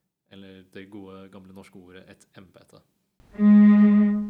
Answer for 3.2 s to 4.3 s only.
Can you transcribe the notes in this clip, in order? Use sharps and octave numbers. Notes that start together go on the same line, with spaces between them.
G#3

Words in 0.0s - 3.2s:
eller det gode, gamle norske ordet et embete.